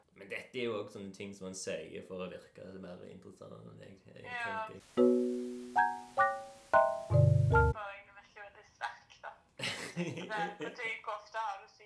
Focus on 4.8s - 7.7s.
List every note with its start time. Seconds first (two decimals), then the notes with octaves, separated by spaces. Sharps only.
4.97 B3 F#4 B4 C#5
5.76 F#5 G#5 A#5 G6 G#6
6.17 C#5 G5 D6 F#6 A#6
6.74 D#5 E5 G5 A#5 C6 F#6
7.10 G2 B2 D3 D5
7.51 D2 A#4 A5 F6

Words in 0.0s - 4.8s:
Men dette er jo også sånne ting som han sier for å virke mer interessant enn jeg, jeg Ja, tenker.